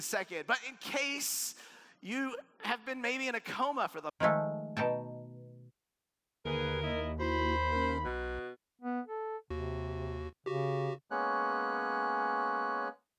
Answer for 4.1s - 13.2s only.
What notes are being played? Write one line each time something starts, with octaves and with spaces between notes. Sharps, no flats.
D#3 F3 G#3 A3
B2 D#4 G5 A5
D#2 D3 G#4 A#4 B4
E4 D#5
E4 F#4 C5 B5
C#4 A#4
B1 B2
B3
A4
D#2 C3 F#4
C#3 F#4 G4
G#3 A#3 B3 C#4 C#5 F#6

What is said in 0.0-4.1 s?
a second. But in case you have been maybe in a coma for the